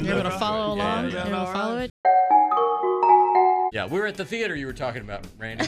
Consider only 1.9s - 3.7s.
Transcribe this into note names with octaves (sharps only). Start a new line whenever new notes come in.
C#5 F#5
D#4 G#5
D#6
A#4 C#6
F#4
A#5
F#4 G#5
F#4 F#5